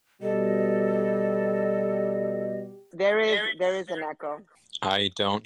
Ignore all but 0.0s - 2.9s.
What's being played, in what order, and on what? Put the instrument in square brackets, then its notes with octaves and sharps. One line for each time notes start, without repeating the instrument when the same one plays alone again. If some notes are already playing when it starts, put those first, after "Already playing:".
[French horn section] B2 G3 [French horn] G4 [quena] A4 [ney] D#5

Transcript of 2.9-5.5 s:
there is there is an echo. I don't